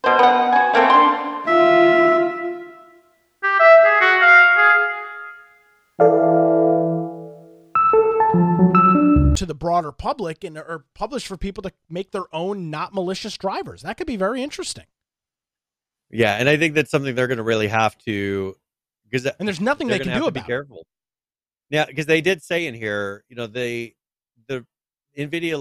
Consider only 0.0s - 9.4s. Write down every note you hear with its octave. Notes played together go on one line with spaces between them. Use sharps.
B2 C5
B3 F#5
F#4 G#5
A3 A#3 C4 A4
D4 C6
F4 E5
G4
E5
G#4
F#4
F5
G#4
E3 A4 D5 F5
E6
A4
A5
F3
F#3
E6
D4
C#2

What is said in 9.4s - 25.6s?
to the broader public and are published for people to make their own not malicious drivers. That could be very interesting. Yeah, and I think that's something they're going to really have to because and there's nothing they can do about. Be careful. Yeah, because they did say in here, you know, they the NVIDIA